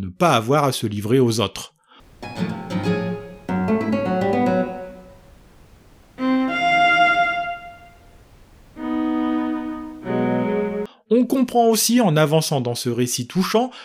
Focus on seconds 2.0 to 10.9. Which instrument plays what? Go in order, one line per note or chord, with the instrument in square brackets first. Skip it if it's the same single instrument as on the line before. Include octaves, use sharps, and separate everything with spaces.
[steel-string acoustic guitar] B2 G#5
E2 G#2 B2 F3 A3 A#3
C3
G2 D#3 F3 C4
A2 F3 G#4 C#5 G#5
[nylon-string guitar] F#2
A3
E4
C#4
F#3
G3
B3
F#3
[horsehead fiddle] C4
F5
[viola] B3 D#4
[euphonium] B2 [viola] F#3 G#3
[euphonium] G#4